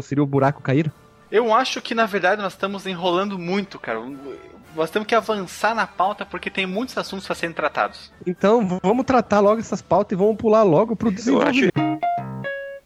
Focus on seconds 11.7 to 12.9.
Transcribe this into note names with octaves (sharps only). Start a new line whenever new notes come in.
C#3 D#4 F5
F5
C2
C#5